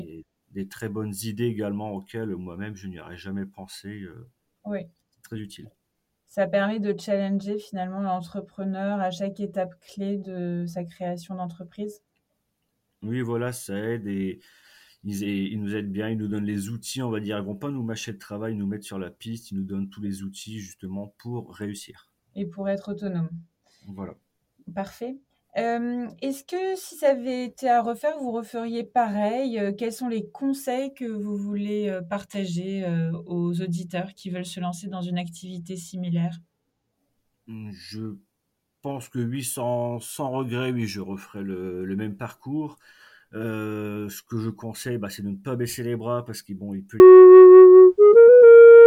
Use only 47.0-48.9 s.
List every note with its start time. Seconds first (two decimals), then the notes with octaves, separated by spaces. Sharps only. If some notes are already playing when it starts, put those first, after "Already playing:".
Already playing: F#4
47.99 G#4
48.14 A#4
48.29 B4
48.43 A#4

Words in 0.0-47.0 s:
Et des très bonnes idées également auxquelles moi-même je n'y aurais jamais pensé. Euh, oui. C'est très utile. Ça permet de challenger finalement l'entrepreneur à chaque étape clé de sa création d'entreprise. Oui, voilà, ça aide et ils, nous aident bien, ils nous donnent les outils, on va dire. Ils vont pas nous mâcher le travail, nous mettre sur la piste. Ils nous donnent tous les outils justement pour réussir. Et pour être autonome. Voilà. Parfait. Euh, est-ce que si ça avait été à refaire, vous referiez pareil? Euh, Quels sont les conseils que vous voulez euh, partager aux auditeurs qui veulent se lancer dans une activité similaire? Je pense que oui, sans, sans regret, oui, je referai le, même parcours. Ce que je conseille, bah, c'est de ne pas baisser les bras parce qu'il peut